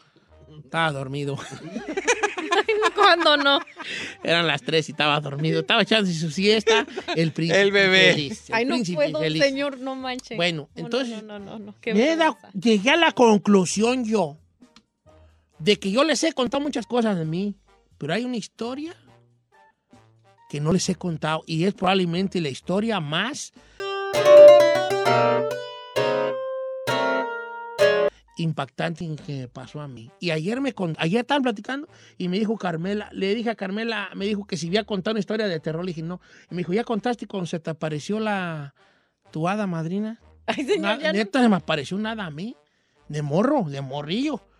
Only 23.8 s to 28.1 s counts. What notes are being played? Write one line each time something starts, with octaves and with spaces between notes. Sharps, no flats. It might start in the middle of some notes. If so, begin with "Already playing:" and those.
Already playing: G4
D3 F3 A3 D4 G#4
F#4
G4
F4
E4
F#4
G4
B2 G3 A#3 D#4 A4
B4
C#3 F#3 B3 D#4 C5
D3 F#3 A3 C4 A#4
F3 G#3 C#4 D5